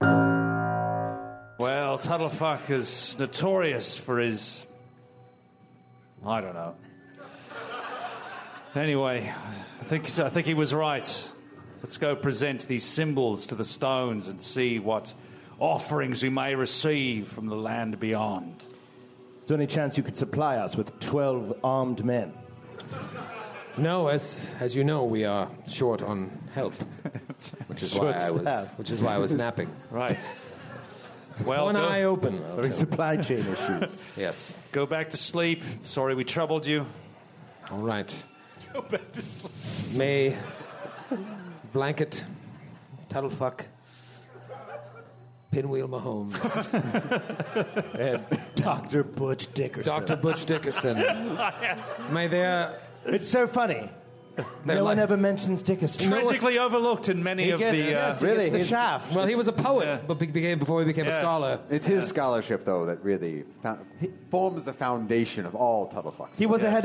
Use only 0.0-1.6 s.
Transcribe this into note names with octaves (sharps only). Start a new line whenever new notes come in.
A1 F6